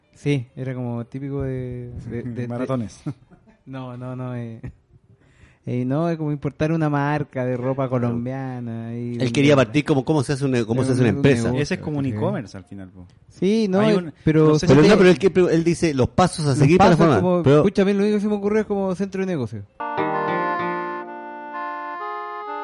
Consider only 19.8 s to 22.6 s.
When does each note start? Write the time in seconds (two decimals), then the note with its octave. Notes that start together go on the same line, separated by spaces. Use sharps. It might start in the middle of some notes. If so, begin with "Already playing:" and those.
Already playing: A#3 D4
19.97 D#3 G3
20.13 F4
20.28 F3
20.59 F3 D4
21.06 D4
21.53 F4
22.00 G#4
22.47 D4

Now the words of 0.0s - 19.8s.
Sí, era como típico de... de- de- de- Maratones. No, no, no. Eh. Eh, no, es como importar una marca de ropa colombiana. Y Él quería partir como cómo se hace una, cómo se hace una Un empresa. negocio. Ese es como un e-commerce al final. po. Sí, no, Hay eh, un- pero... no sé Pero si no, te- pero él, que- pero él dice los pasos a seguir para pasa formar. como- Pero, Escúchame, lo único que se me ocurrió es como centro de negocio.